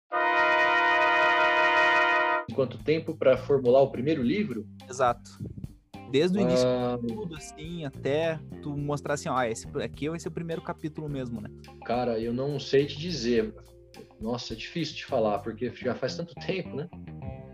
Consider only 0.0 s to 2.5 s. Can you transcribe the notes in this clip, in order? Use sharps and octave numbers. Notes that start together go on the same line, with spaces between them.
D#4 F4 A#4 B4 D#5 F5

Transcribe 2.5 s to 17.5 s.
Quanto tempo para formular o primeiro livro? Exato. Desde o início ah... tudo, assim, até tu mostrar assim, ó, ah, esse aqui vai ser o primeiro capítulo mesmo, né? Cara, eu não sei te dizer. Nossa, é difícil de falar, porque já faz tanto tempo, né?